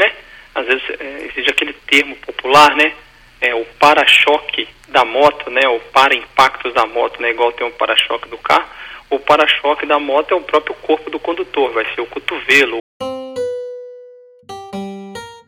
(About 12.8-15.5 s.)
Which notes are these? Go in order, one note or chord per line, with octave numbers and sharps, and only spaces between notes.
C4
B4
G4
G3
A#4